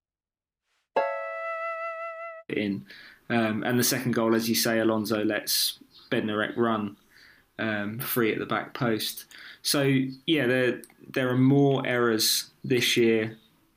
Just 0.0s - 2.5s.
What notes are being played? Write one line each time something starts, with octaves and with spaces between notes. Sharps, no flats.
C#5 E5 F5 A5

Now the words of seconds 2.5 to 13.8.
it in? Um, and the second goal, as you say, Alonso lets Bednarek run um, free at the back post. So yeah, there there are more errors this year